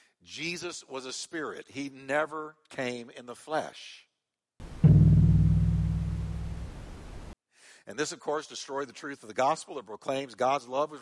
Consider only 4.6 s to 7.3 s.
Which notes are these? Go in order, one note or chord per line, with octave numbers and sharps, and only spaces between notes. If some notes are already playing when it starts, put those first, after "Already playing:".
C2 G#2 D3 E3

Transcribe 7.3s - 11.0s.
And this, of course, destroyed the truth of the gospel that proclaims God's love was